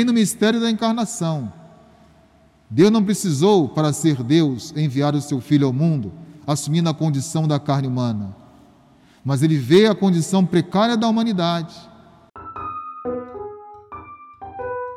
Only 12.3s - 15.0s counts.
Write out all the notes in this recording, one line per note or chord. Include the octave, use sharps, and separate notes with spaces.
E6
D#6
B3
G#4
D6
G5
B4